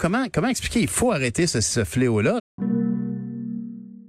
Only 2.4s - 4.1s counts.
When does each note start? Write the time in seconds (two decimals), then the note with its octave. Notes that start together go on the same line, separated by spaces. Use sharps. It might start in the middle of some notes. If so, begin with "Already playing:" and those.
2.58 C3 G3 A#3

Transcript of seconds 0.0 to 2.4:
Comment, comment expliquer? Il faut arrêter ce, ce fléau-là.